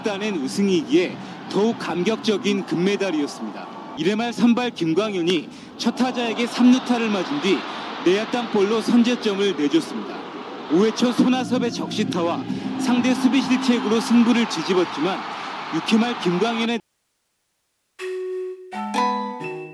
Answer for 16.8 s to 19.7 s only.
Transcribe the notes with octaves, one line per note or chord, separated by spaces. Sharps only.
F#4
G#3 F#5 A5 E6
B3 F#5 G#5 A5 B5
D#3 F#4 E7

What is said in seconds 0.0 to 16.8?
따낸 우승이기에 더욱 감격적인 금메달이었습니다. 1회 말 선발 김광현이 첫 타자에게 3루타를 맞은 뒤 내야 땅볼로 선제점을 내줬습니다. 5회 초 손아섭의 적시타와 상대 수비 실책으로 승부를 뒤집었지만 6회 말 김광현의